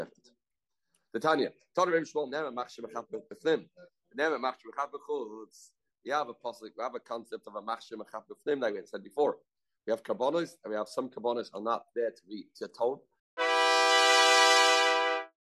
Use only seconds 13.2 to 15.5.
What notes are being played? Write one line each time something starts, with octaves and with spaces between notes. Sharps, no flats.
E4 G4 B4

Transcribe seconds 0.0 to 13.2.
shechted. The Tanya. Tana very Bishmol. Never machshem mechap b'fnim. Never machshem b'chutz. You have a we have a concept of a machshem mechap b'fnim, like we said before. We have korbanos, and we have some korbanos are not there to be to atone.